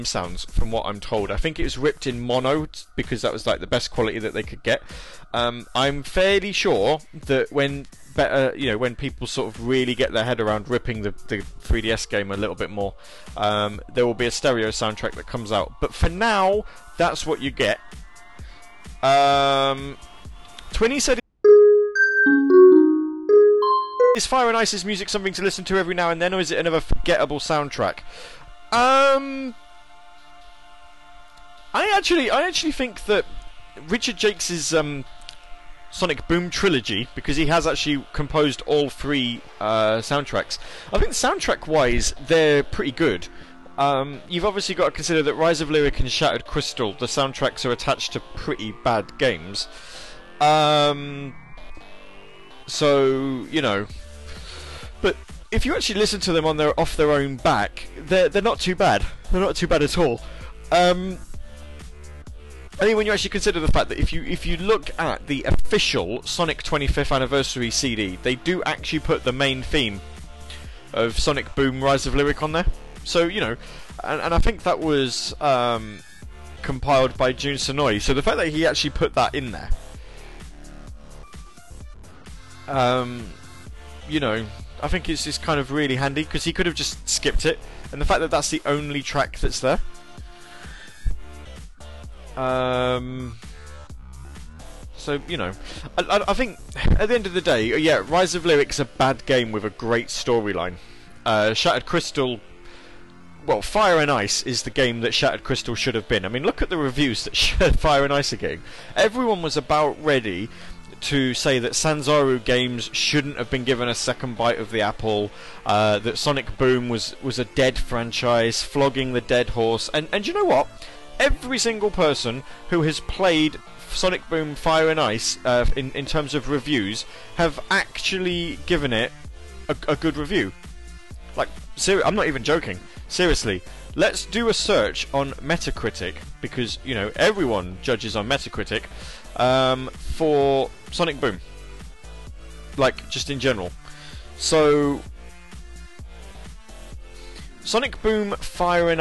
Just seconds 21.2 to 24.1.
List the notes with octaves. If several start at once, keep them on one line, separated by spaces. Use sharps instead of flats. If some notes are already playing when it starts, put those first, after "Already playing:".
G#4
G6
C#4
F#4
D#4
G#4
C6
B4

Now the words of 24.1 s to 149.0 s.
"Is Fire and Ice's music something to listen to every now and then, or is it another forgettable soundtrack?" Um, I actually, I actually think that Richard Jakes' um, Sonic Boom trilogy, because he has actually composed all three uh, soundtracks. I think soundtrack-wise, they're pretty good. Um, you've obviously got to consider that Rise of Lyric and Shattered Crystal, the soundtracks are attached to pretty bad games. Um, so you know, but if you actually listen to them on their off their own back, they're they're not too bad. They're not too bad at all. Um, I think when you actually consider the fact that if you if you look at the official Sonic 25th anniversary CD, they do actually put the main theme of Sonic Boom Rise of Lyric on there. So you know, and, and I think that was um, compiled by Jun Senoue. So the fact that he actually put that in there, um, you know, I think it's just kind of really handy because he could have just skipped it, and the fact that that's the only track that's there. Um, so you know, I, I, I think at the end of the day, uh, yeah, Rise of Lyric's a bad game with a great storyline. Uh, Shattered Crystal, well, Fire and Ice is the game that Shattered Crystal should have been. I mean, look at the reviews that Fire and Ice are getting. Everyone was about ready to say that Sanzaru games shouldn't have been given a second bite of the apple, uh, that Sonic Boom was, was a dead franchise, flogging the dead horse, and, and you know what? Every single person who has played Sonic Boom Fire and Ice uh, in, in terms of reviews have actually given it a, a good review. Like, seri- I'm not even joking. Seriously, let's do a search on Metacritic because you know everyone judges on Metacritic um, for Sonic Boom. Like, just in general. So, Sonic Boom Fire and